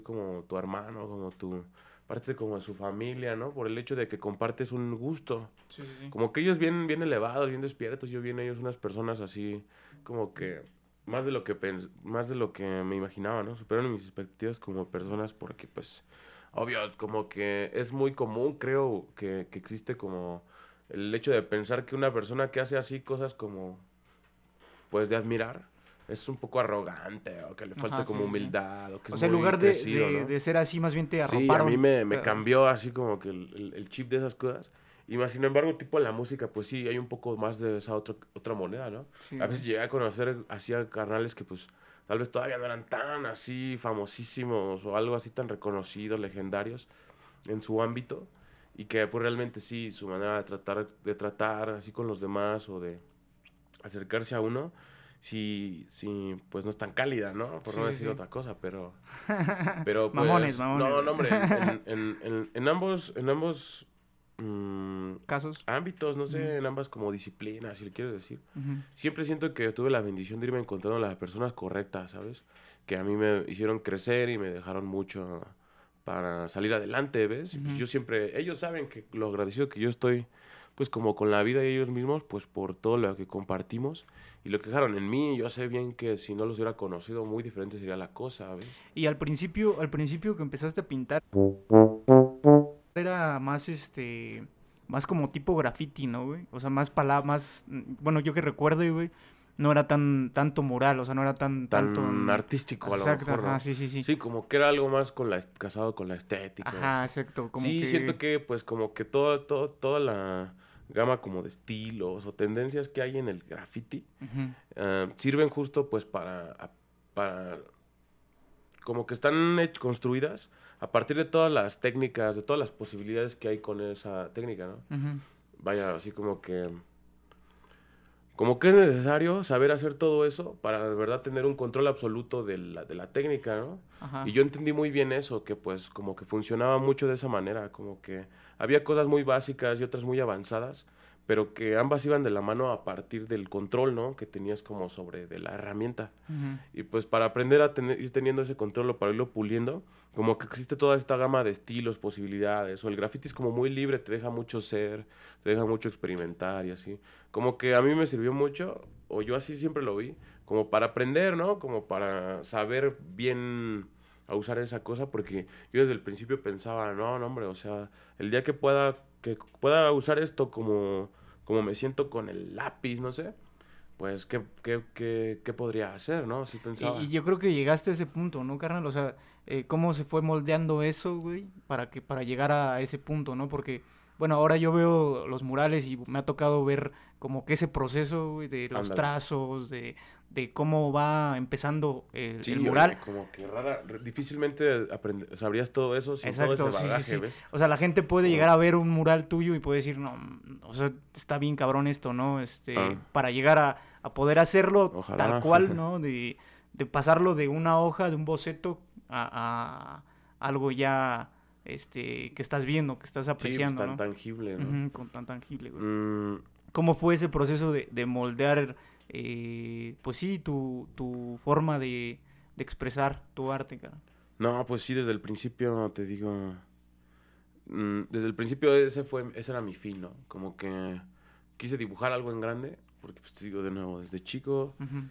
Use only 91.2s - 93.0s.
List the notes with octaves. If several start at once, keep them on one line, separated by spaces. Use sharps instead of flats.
G2
A2
C3
D3